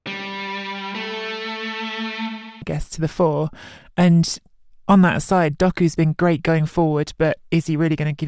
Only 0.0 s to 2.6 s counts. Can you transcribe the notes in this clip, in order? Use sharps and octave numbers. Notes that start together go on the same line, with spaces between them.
G3
A3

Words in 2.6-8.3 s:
guess, to the fore. And on that side, Doku's been great going forward, but is he really going to give